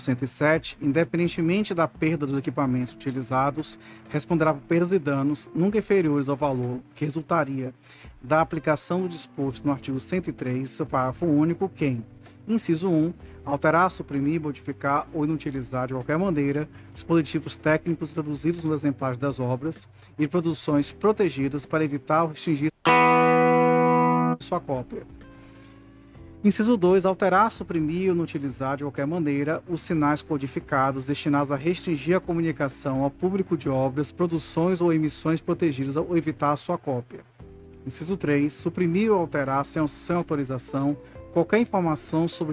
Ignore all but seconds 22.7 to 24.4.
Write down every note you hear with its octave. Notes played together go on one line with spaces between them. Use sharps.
E3 B3